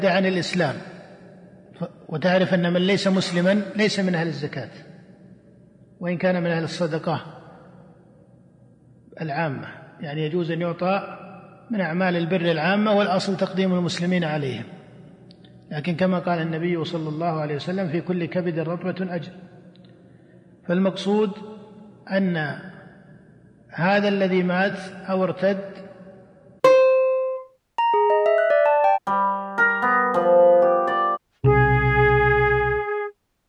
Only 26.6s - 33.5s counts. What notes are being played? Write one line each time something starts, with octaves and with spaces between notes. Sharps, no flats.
C5
A#5
G#4
D#5
E5
F#6
D5
A5
G5
G3
A#4
B3
F3
G4
D5
B1 C3 G#4